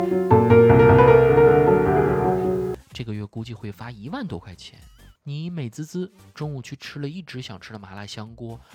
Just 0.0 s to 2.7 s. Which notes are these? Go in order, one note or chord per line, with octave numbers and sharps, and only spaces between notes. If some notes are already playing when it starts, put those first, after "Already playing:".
Already playing: F#3 F4
F#3
A#2 A4
A#2 A#4
C2
A#4
C2
B4
A3 A#4
D3
A#4
D3
F#3 A4
D2 G4
G#4
F#3
F#3
F#3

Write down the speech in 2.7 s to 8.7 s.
这个月估计会发一万多块钱。你美滋滋，中午去吃了一直想吃的麻辣香锅，